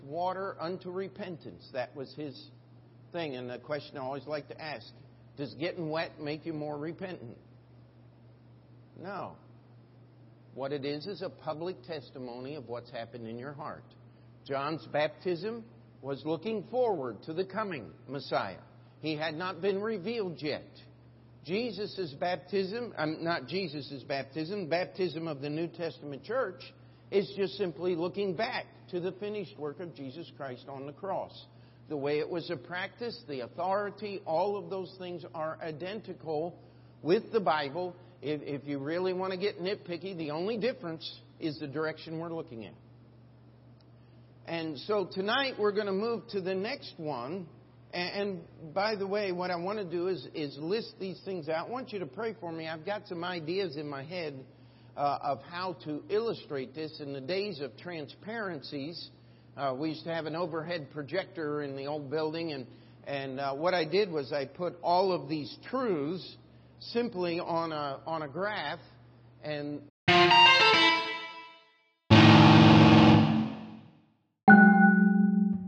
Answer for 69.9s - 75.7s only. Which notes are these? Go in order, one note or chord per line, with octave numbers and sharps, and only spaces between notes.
F3
A#5
C5
A4
E4
A2 D#3
F#3 G#3 G5 F#6